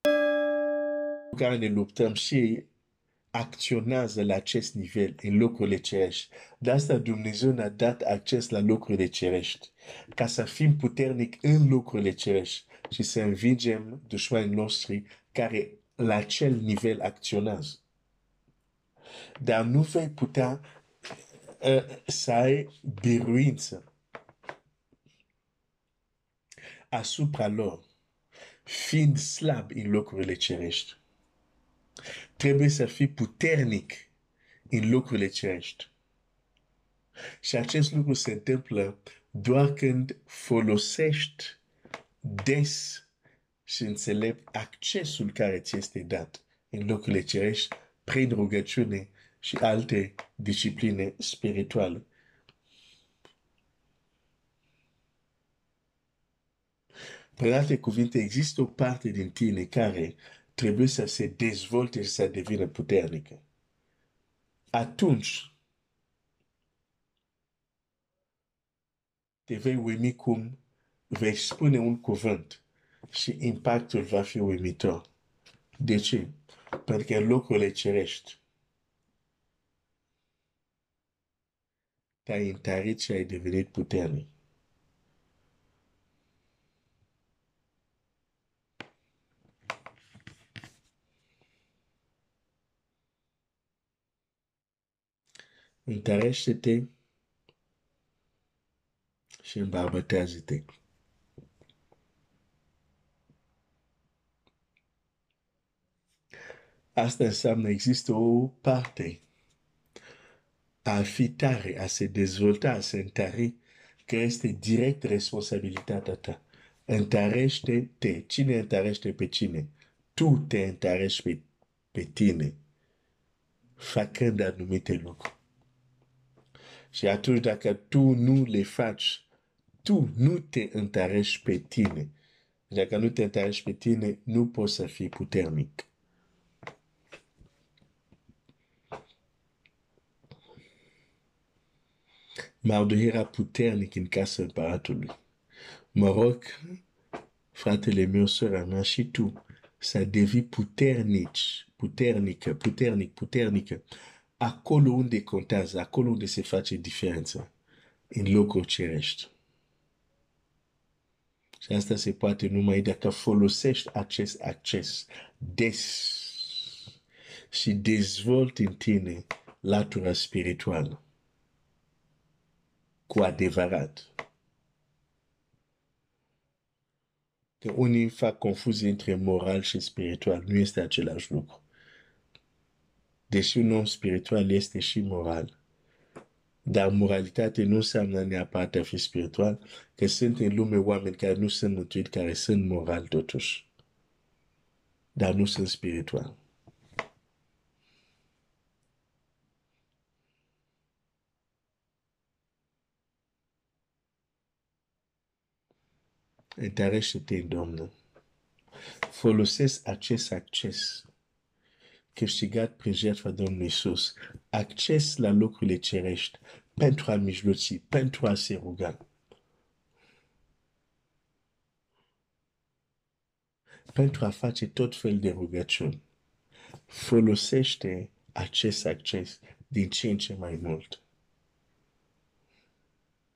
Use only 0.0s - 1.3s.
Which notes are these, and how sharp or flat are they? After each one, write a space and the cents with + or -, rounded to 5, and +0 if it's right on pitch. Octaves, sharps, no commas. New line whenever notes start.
D4 +0 D5 +10